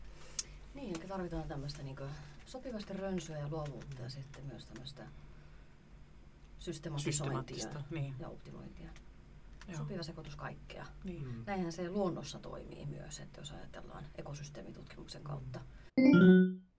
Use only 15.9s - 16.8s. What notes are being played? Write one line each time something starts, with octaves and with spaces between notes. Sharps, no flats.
C4
D4
F3
F#3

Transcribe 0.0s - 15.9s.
Niin, eli tarvitaan tämmöistä niin sopivasti rönsyä ja luovuutta ja sitten myös tämmöistä systematisointia niin. ja optimointia. Joo. sopiva sekoitus kaikkea. Niin. Mm. Näinhän se luonnossa toimii myös, että jos ajatellaan ekosysteemitutkimuksen kautta mm.